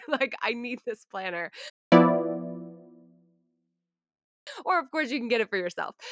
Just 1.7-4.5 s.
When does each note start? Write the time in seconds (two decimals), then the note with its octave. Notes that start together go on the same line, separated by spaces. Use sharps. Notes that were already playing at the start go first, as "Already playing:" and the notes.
1.92 F3 B3 E4 D5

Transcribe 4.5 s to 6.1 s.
Or of course you can get it for yourself.